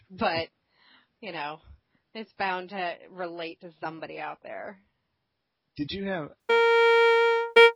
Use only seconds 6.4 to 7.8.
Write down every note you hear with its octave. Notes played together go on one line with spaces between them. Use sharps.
A#4
A#4